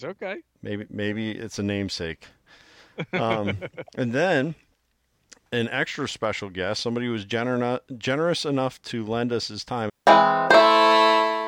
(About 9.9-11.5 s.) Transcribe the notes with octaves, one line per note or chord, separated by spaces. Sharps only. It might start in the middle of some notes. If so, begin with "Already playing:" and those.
E3 G#3 C4
A3 E4 C5 E5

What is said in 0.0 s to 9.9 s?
Okay. maybe maybe it's a namesake. Um, and then an extra special guest, somebody who was gener- generous enough to lend us his time,